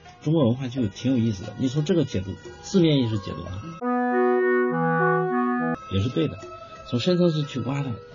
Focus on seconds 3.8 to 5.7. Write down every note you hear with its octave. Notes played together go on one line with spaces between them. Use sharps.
B3
F#4
B3
E3
F#4
B3
E3